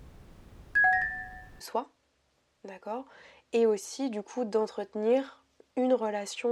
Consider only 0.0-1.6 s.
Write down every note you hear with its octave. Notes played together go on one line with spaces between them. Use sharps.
G#6
F#5
A#6
A6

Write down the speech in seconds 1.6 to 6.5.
soi, d'accord? Et aussi du coup d'entretenir une relation